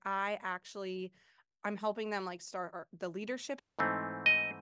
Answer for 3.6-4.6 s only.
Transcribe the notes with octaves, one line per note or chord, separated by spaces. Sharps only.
G#2 E3 A3 C4 D#4
D#5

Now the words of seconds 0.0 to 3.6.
I actually I'm helping them like start the leadership